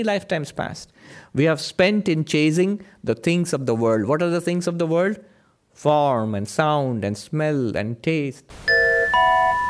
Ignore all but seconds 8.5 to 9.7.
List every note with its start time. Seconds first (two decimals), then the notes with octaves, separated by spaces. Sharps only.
8.68 A#4 C5 E5 A6
9.14 E5 F#5 B5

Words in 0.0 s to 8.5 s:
lifetimes past, we have spent in chasing the things of the world. What are the things of the world? Form and sound and smell and taste